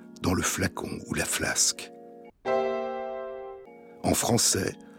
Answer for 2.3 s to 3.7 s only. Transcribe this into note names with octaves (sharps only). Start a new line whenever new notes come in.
A#3 G4 C5 E5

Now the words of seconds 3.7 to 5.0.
En français,